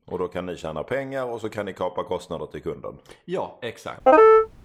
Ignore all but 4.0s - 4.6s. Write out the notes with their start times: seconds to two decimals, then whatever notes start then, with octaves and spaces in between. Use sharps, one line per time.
4.06 C4
4.12 D#4
4.17 A4